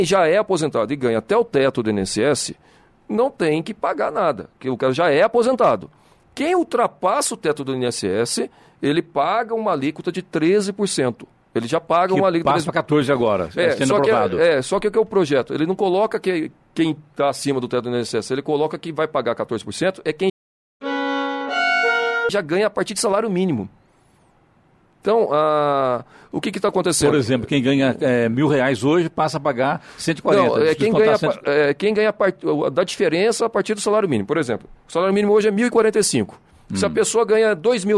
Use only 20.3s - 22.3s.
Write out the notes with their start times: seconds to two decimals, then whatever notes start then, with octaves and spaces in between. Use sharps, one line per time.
20.82 C#4 B4
21.49 F5 F#5
21.83 A#4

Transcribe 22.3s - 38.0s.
já ganha a partir de salário mínimo. Então, ah, o que está acontecendo? Por exemplo, quem ganha é, mil reais hoje passa a pagar 140. Não, é, quem, ganha, cento... é, quem ganha part... da diferença a partir do salário mínimo. Por exemplo, o salário mínimo hoje é 1.045. Hum. Se a hum. pessoa ganha dois mil